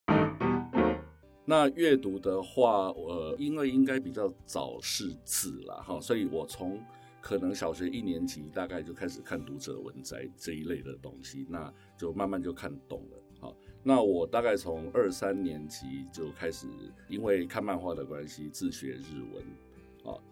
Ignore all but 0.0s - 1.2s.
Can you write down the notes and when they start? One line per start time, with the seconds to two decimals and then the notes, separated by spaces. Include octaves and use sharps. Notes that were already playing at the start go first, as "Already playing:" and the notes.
0.08 A1 G2 D#3 A3 D#4
0.40 E2 B2 G3
0.73 D#2 D#3 F#3 A3 C4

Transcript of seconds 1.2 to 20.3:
那阅读的话，呃，因为应该比较早识字啦，哈，所以我从可能小学一年级大概就开始看读者文摘这一类的东西，那就慢慢就看懂了，哈。那我大概从二三年级就开始，因为看漫画的关系自学日文，啊。